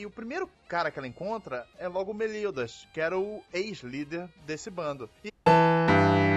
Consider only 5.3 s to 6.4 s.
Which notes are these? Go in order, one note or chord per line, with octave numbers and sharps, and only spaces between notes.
E3 A5
G2